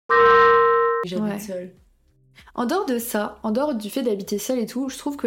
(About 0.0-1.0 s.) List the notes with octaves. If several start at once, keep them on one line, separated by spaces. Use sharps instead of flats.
A#4 C6 D6 E6 G6 A#6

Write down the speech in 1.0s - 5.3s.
que j'habite seule. En dehors de ça, en dehors du fait d'habiter seul et tout, je trouve que